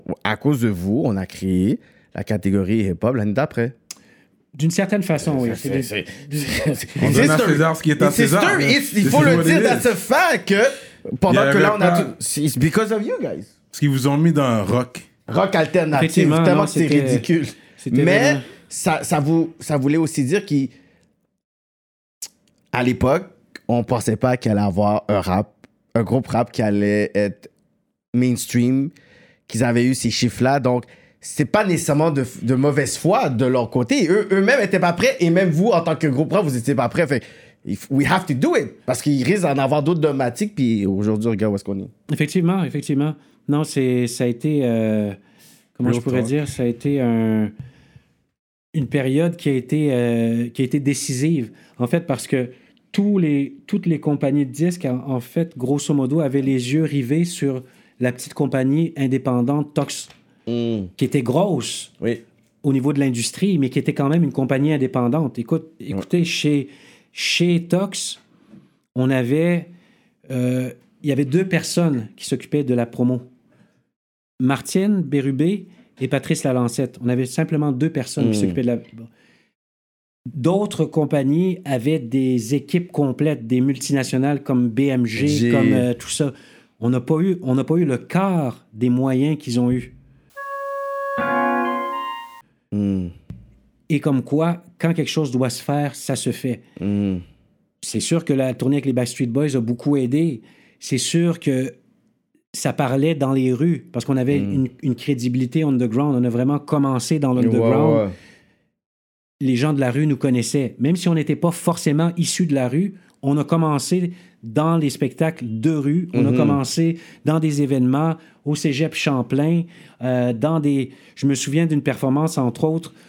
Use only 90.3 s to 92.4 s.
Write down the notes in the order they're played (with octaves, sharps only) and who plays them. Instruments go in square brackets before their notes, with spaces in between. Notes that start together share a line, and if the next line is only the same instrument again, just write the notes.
[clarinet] C#5
[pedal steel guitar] B3 C#4 F4
C6
[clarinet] A#5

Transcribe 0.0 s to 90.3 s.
à cause de vous, on a créé la catégorie hip-hop l'année d'après. D'une certaine façon, oui. C'est des- On donne à César ce qui est à. César. Il faut le dire, it that's is. a fact que pendant que là, on a tout. It's because of you guys. Parce qu'ils vous ont mis dans un rock. Rock alternatif, tellement non, que c'est ridicule. Mais ça, ça, vous, ça voulait aussi dire qu'à l'époque, on pensait pas qu'il allait avoir un rap, un groupe rap qui allait être mainstream, qu'ils avaient eu ces chiffres-là. Donc, c'est pas nécessairement de, de mauvaise foi de leur côté. Eux, eux-mêmes étaient pas prêts et même vous, en tant que groupe vous étiez pas prêts. Fait, if- we have to do it. Parce qu'il risque d'en avoir d'autres dogmatiques. Puis aujourd'hui, regarde où est-ce qu'on est. Effectivement, effectivement. Non, c'est, ça a été, euh, comment Real je pourrais talk. dire, ça a été un- une période qui a été, euh, qui a été décisive. En fait, parce que tous les, toutes les compagnies de disques, en, en fait, grosso modo, avaient les yeux rivés sur la petite compagnie indépendante Tox, Hmm. qui était grosse Oui. au niveau de l'industrie, mais qui était quand même une compagnie indépendante. Écoute, écoutez, chez, chez Tox, on avait, euh, il y avait deux personnes qui s'occupaient de la promo. Martine Bérubé et Patrice Lalancette. On avait simplement deux personnes qui Mm. s'occupaient de la... D'autres compagnies avaient des équipes complètes, des multinationales comme BMG, comme euh, tout ça. On n'a pas eu, on n'a pas eu le quart des moyens qu'ils ont eu.